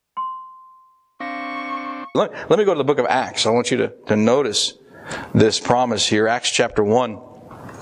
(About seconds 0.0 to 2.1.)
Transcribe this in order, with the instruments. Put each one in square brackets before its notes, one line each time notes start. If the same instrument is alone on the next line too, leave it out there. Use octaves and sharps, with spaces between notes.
[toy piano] C6
[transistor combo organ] C4 D4 [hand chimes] F5 A#6 [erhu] C#6